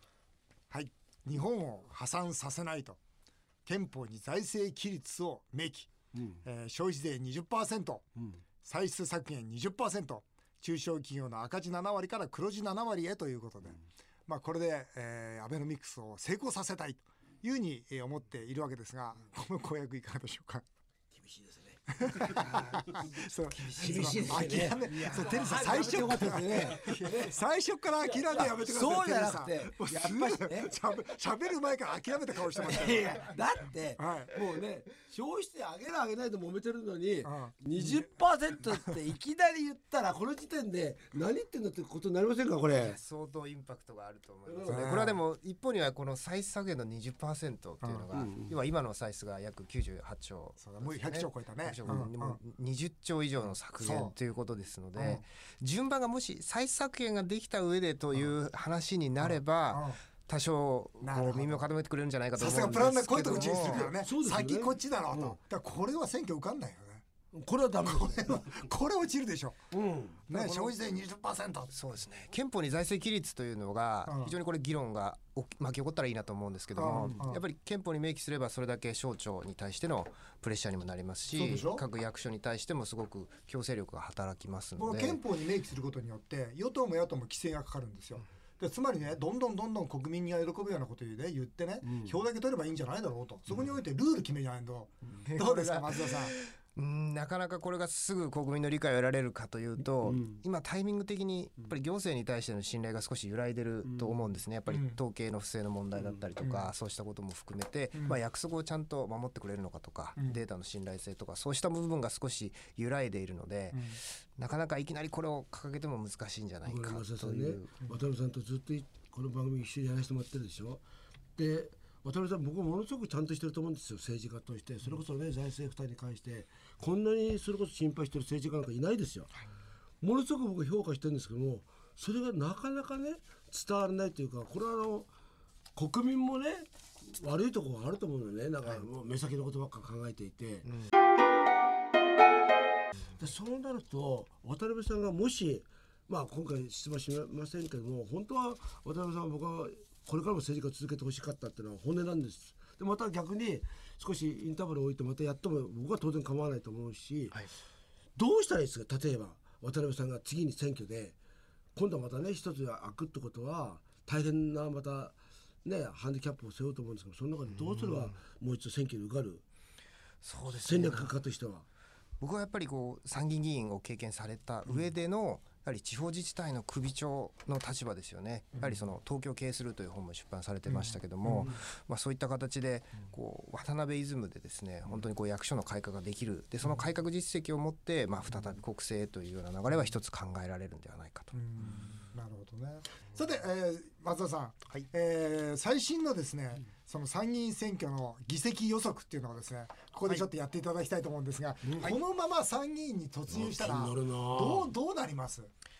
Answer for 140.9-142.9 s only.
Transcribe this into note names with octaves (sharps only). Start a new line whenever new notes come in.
F4 G4
D4 A#4 B4
F#5
F4 D#5
A4 F#5 G#5
C5 D#5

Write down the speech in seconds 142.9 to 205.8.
でそうなると渡辺さんがもしまあ今回出馬しませんけども本当は渡辺さんは僕はこれからも政治家を続けてほしかったっていうのは本音なんです。でまた逆に少しインターバルを置いてまたやっても僕は当然構わないと思うし、はい。どうしたらいいですか？例えば渡辺さんが次に選挙で今度はまたね一つ開くってことは大変なまたねハンディキャップを背負うと思うんですけどその中でどうすればもう一度選挙に受かる？そうですね。戦略家としては。僕はやっぱりこう参議院議員を経験された上での、やはり地方自治体の首長の立場ですよね、やはりその東京を経営するという本も出版されてましたけども、まあ、そういった形でこう渡辺イズムでですね本当にこう役所の改革ができる。でその改革実績を持って、まあ、再び国政へというような流れは一つ考えられるんではないかと。なるほどね。さて、えー、松田さん、はい。えー最新のですね、その参議院選挙の議席予測っていうのをですね、ここでちょっとやっていただきたいと思うんですが、このまま参議院に突入したら、どうどうなります？